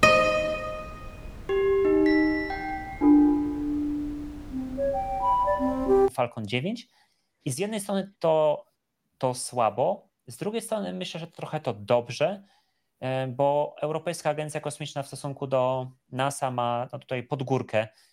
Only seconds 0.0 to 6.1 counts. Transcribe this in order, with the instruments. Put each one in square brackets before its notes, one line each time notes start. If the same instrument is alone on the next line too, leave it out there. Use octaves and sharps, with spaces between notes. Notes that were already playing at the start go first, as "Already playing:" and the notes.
[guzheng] D#5
[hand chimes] G4
D#4
B6
G5
[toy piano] D4 F4 A4
[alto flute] C4
C#5
G5
B5
D5
C4
G4